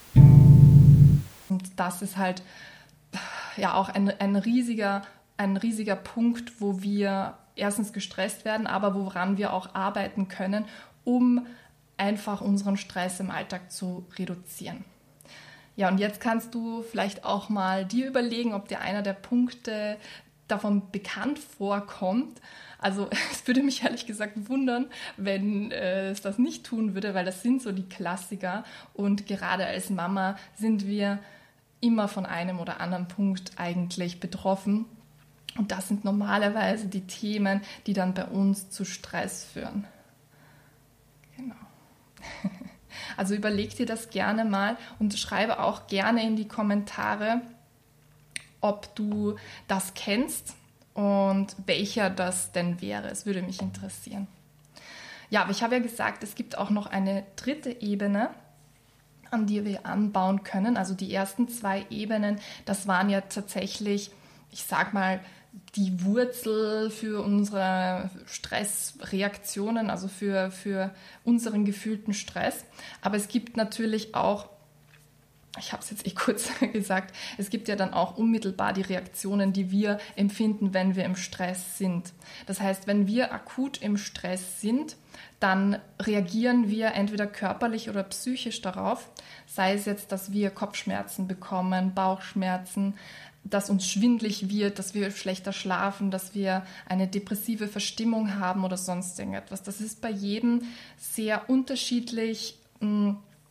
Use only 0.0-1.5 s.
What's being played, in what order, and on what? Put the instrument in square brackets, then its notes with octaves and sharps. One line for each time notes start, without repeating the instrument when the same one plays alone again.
[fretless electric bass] F#1 B2 D3 F3